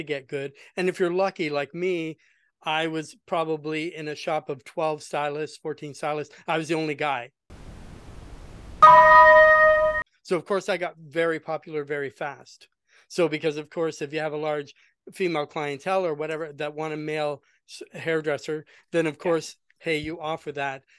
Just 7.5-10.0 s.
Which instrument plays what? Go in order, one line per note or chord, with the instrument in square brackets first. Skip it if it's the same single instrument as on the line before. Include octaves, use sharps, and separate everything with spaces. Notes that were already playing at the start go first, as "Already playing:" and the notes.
[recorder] D#5 [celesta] B5 D#6